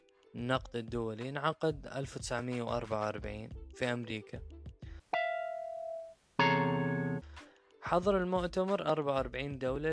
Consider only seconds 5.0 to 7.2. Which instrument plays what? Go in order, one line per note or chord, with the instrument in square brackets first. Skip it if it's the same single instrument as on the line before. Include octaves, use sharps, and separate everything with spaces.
[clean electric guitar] E5 F5
E2 C3 G#4 A4 C#5 A#5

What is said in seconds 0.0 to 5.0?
النقد الدولي انعقد 1944 في أمريكا.